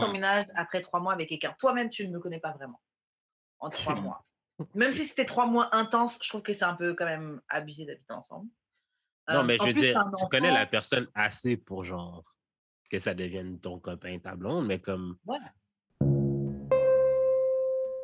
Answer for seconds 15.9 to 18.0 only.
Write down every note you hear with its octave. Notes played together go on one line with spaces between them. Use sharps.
C#2
C5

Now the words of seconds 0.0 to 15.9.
t'emménages après trois mois avec quelqu'un? Toi-même, tu ne me connais pas vraiment. En trois mois. Même si c'était trois mois intenses, je trouve que c'est un peu quand même abusé d'habiter ensemble. Non, Euh, mais je veux plus, dire, tu enfant. connais la personne assez pour genre que ça devienne ton copain, ta blonde, mais comme Ouais.